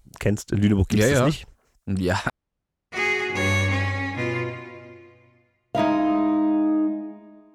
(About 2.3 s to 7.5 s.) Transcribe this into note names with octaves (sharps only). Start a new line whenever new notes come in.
F#4 G#4
G2 C#5
C#4
B2 F4
G#3 D#4 E4 F5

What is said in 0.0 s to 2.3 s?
kennst. In Lüneburg gibt es ja, das ja. nicht. Ja,